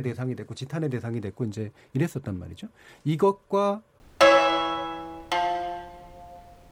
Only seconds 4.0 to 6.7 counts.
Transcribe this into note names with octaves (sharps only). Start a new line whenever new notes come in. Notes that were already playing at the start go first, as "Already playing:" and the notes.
E3 E4 C#5 E5
F3